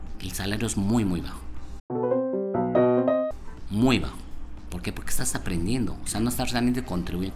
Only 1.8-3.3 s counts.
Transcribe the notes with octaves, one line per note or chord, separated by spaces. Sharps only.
B2
A4
B4
C4 C5
G3
B1
B2 D#5
C4
D#5